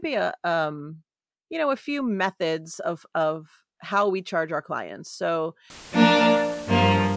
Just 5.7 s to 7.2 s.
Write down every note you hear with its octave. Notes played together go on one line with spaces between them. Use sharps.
F3 A#3 D4 A#4 D5
G2 F3 A#3